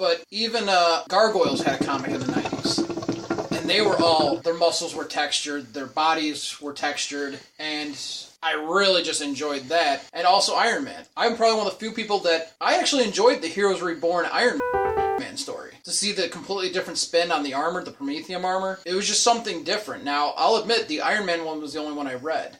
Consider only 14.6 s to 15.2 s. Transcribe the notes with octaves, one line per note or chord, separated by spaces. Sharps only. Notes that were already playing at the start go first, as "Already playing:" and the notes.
Already playing: B4
G4
A4
G4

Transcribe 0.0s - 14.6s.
But even uh, Gargoyles had a comic in the 90s. And they were all, their muscles were textured, their bodies were textured, and I really just enjoyed that. And also Iron Man. I'm probably one of the few people that I actually enjoyed the Heroes Reborn Iron